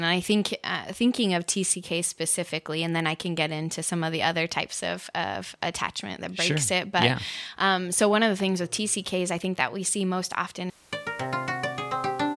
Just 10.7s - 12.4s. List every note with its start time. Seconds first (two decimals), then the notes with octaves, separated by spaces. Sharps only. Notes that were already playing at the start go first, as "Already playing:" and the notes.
10.93 D5
11.07 A#4
11.19 C3
11.33 F4
11.48 F#4
11.63 D5
11.78 G#4
11.91 C4
12.04 G4
12.19 D4